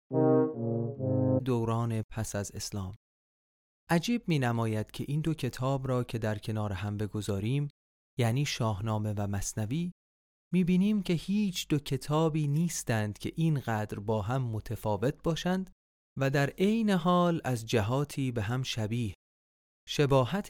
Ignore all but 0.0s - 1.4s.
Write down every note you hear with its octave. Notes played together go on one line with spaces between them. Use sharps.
C3 D#3
A#2 C#3
G#2 C3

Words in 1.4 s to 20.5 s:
دوران پس از اسلام. عجیب می نماید که این دو کتاب را که در کنار هم بگذاریم یعنی شاهنامه و مصنوی می بینیم که هیچ دو کتابی نیستند که اینقدر با هم متفاوت باشند و در عین حال از جهاتی به هم شبیه. شباهت